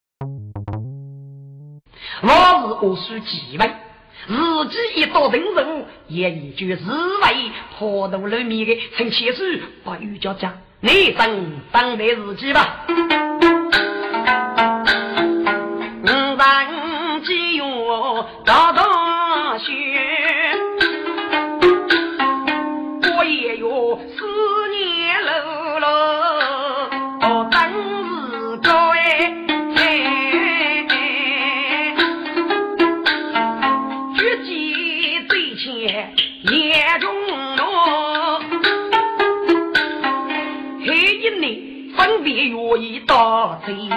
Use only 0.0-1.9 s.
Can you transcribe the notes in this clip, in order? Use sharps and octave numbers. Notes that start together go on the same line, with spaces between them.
C#3
G#2
G#2
G#2
A2
C3
C#3
D3